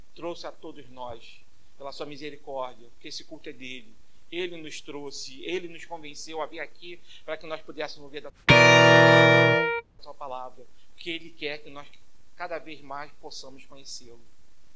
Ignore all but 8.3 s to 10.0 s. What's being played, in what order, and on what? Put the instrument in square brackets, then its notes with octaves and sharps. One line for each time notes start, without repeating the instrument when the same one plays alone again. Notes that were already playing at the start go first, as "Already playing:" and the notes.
[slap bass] B2 [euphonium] E3 [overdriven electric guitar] A#4 [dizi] D5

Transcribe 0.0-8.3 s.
trouxe a todos nós, pela sua misericórdia, porque esse culto é dele. Ele nos trouxe, ele nos convenceu a vir aqui para que nós pudéssemos ouvir da